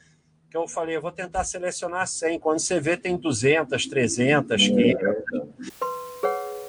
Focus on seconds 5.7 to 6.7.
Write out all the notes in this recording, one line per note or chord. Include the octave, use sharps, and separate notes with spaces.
B4 C6
G#4 B4 C#5 F#5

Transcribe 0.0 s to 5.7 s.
que eu falei, eu vou tentar selecionar 100. Quando você vê, tem 200, 300, 500.